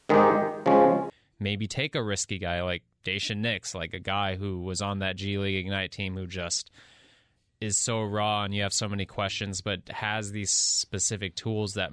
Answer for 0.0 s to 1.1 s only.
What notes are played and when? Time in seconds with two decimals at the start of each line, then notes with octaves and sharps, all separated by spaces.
0.09 G#2 D#3 G#3 D#4 G4
0.66 C#3 F3 G#3 C#4